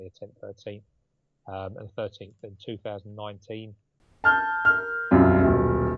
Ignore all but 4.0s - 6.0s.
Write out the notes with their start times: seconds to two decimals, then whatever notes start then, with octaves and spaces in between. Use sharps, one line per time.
4.24 A5 F6 G6
4.65 A#4 F6
5.11 E1 C2 F#2 C3 F4
5.40 D#1 B1